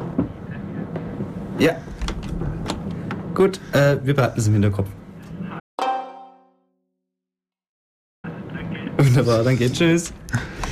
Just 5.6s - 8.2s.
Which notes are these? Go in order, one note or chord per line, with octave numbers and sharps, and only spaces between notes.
F#3 C4